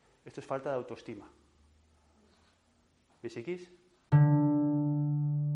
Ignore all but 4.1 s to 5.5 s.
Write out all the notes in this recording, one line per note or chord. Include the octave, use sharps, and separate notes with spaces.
D3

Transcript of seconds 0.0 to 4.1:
esto es falta de autoestima. ¿Me seguís?